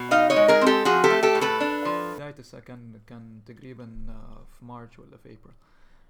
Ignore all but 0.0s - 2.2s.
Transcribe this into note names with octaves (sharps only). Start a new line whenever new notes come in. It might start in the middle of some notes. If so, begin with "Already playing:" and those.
Already playing: B2
D#4 D#5 F5
C#5 D#5
G#3
G#4 A#4
C4
G4 A4
F3 F#4 G#4
G4 A4
A3
G4 A4
A2
A4 B4
D4
F3